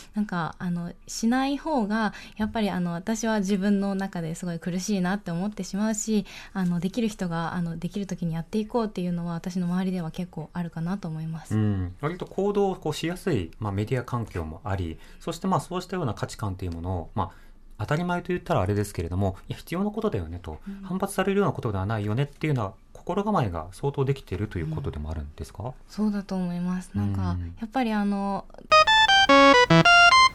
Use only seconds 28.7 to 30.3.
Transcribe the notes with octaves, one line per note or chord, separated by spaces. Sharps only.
D#5
A5
G5
C#4
B4
E3
F5
C6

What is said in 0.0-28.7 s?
なんかあのしない方がやっぱりあの私は自分の中ですごい苦しいなって思ってしまうしあのできる人があのできる時にやっていこうっていうのは私の周りでは結構構あるかなと思います。うん、割と行動をこうしやすい、まあ、メディア環境もあり、そしてまあそうしたような価値観というものを、まあ、当たり前と言ったらあれですけれども、いや必要なことだよねと、うん、反発されるようなことではないよねっていうのは、心構えが相当できているということでもあるんですか、うん、そうだと思います。なんか、やっぱりあの、